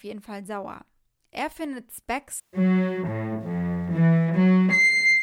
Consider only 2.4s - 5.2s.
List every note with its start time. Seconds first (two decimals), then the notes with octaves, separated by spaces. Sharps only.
2.57 F#3
3.07 A2
3.43 F2
3.93 E3
4.35 F#3
4.73 C7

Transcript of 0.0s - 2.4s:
jeden Fall sauer. Er findet, Specs